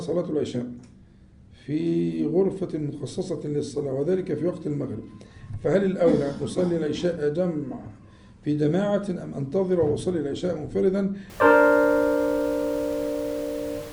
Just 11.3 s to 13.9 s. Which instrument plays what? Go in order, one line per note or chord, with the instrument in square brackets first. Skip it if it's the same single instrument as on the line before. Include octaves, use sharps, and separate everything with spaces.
[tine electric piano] D4 A#4 C5 D5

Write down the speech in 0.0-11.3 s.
صلاة العشاء. في غرفة مخصصة للصلاة وذلك في وقت المغرب. فهل الأولى أصلي العشاء جمع في جماعة أم أنتظر وأصلي العشاء منفردا